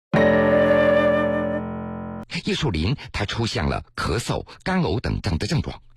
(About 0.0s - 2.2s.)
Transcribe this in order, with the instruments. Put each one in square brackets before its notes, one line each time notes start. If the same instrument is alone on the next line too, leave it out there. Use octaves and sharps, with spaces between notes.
[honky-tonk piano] F1 A#6 [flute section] D4 C#5 D5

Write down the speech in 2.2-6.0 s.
叶树林他出现了咳嗽、干呕等这样的症状，